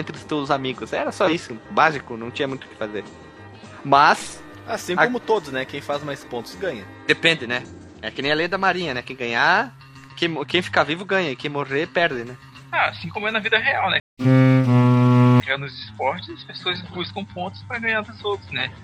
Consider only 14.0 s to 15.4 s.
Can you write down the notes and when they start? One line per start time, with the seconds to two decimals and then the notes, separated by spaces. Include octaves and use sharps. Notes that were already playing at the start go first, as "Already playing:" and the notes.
14.21 C3
14.72 B2